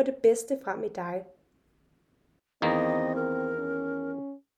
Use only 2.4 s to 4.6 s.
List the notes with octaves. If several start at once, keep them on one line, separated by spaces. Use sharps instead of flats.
E2 D#3 A#3 C4 D#5
A#4
C#4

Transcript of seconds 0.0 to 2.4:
det bedste frem i dig?